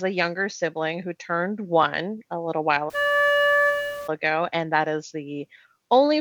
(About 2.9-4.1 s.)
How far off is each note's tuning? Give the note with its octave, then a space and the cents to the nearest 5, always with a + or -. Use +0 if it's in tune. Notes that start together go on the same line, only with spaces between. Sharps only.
D5 -25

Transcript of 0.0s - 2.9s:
a younger sibling who turned one a little while